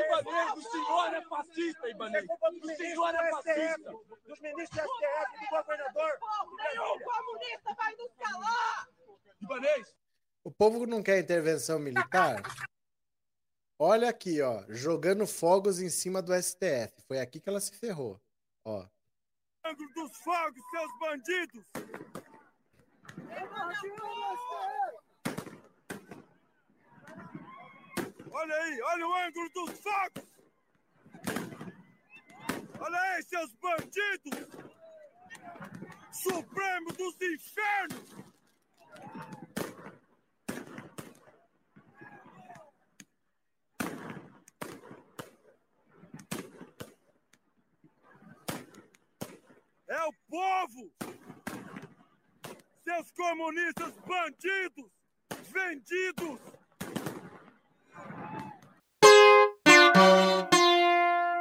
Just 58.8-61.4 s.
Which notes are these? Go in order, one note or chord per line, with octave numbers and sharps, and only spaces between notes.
G#4 C5
D4 F4
F#3
F4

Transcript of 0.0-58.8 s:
Ibanez, o senhor é fascista, Ibanez. O senhor é fascista. dos ministros do STF, do governador. Nenhum comunista vai nos calar. Ibanez. O povo não quer intervenção militar? Olha aqui, ó, jogando fogos em cima do STF. Foi aqui que ela se ferrou. Ó. Dos fogos, seus bandidos. Olha aí, olha o ângulo dos fogos. Olha aí, seus bandidos! Supremo dos infernos! É o povo! Seus comunistas bandidos! Vendidos!